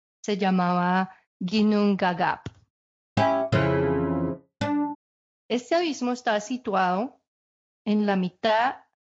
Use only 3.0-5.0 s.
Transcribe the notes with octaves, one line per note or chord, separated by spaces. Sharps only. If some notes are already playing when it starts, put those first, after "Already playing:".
C#4 E4 G4
F2 C#3 E3
D4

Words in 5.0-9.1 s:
Este abismo estaba situado en la mitad